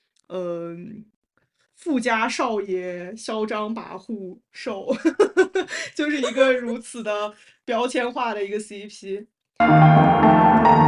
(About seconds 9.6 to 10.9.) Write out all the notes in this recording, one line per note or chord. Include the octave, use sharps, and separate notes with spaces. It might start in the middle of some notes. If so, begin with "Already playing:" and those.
Already playing: D#2 F5
D#3
G5
F1
A3 A5
D#2
A#5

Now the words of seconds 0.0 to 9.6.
嗯。富家少爷嚣张跋扈瘦，就是一个如此的 标签化的一个 CP。